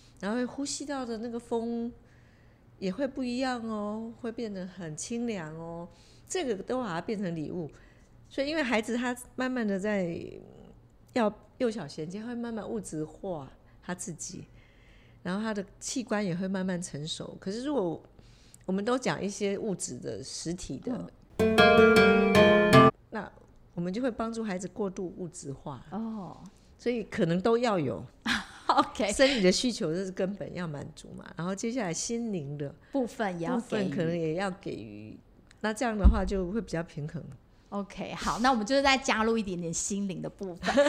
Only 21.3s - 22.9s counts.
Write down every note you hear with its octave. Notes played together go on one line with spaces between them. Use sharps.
A3
G#3 A#3
A3
G3 A#3
F3 G#3
C3 A3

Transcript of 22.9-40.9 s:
那我们就会帮助孩子过度物质化，哦所以可能都要有，OK，生理的需求，这是根本要满足嘛。然后接下来心灵的部分也要部分可能也要给予，那这样的话就会比较平衡。OK，好，那我们就是再加入一点点心灵的部分。